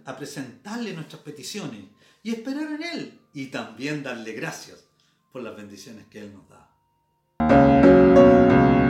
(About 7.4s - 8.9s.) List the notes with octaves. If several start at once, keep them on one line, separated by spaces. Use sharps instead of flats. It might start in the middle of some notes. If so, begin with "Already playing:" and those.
Already playing: D#2
C#2 C#4
F#3 C#4
B2 C#5
C#2